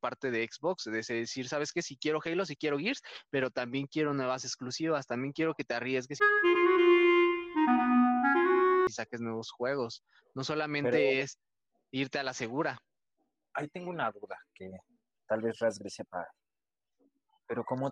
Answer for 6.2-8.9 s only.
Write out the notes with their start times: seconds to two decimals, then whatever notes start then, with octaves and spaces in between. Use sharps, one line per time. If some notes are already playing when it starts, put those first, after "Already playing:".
6.21 G#4
6.43 F4
6.55 F4
6.66 F#4
6.78 F4
7.56 D#4
7.67 B3
7.78 B3
8.23 C#4
8.35 F4
8.45 F#4